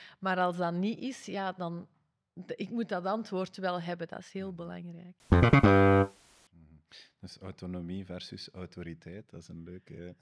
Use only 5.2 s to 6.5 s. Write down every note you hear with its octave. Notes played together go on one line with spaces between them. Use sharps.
F2
A#2
C#3
G2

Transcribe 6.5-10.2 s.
Mhm. Dus autonomie versus autoriteit, dat is een leuke...